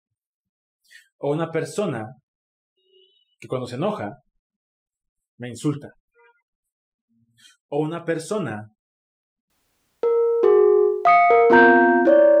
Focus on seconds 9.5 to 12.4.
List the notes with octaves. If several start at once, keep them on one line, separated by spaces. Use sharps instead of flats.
A#4
F#4 G#4
F5 D#6 C#7
A#4
B3 C4 F4 F5 A#5 G6
E4 C#5 D5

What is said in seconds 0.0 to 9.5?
O una persona que cuando se enoja, me insulta. O una persona